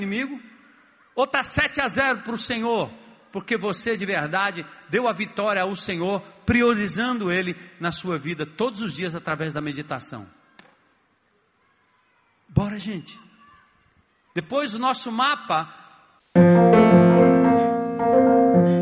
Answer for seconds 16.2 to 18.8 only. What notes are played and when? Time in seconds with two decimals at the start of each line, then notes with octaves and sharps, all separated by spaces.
16.35 F3
16.55 A#3
16.73 A3
16.91 F3
17.10 A#3
17.17 C4
17.44 A#3
17.99 A#3
18.13 C4
18.26 A#3
18.54 F3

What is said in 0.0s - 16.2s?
inimigo? Ou está 7 a 0 para o Senhor? Porque você de verdade deu a vitória ao Senhor, priorizando Ele na sua vida todos os dias através da meditação. Bora, gente. Depois o nosso mapa